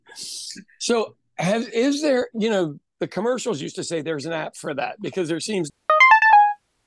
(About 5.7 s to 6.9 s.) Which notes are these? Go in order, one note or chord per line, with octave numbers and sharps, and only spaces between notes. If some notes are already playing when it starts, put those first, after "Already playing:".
D#5
C6
A5
A5
G#5